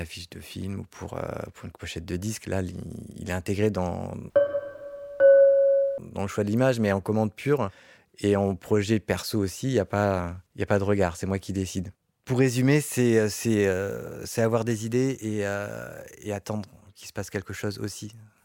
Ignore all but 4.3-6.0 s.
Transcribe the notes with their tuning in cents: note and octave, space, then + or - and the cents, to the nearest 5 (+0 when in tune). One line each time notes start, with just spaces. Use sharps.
C#5 +40
C#5 -10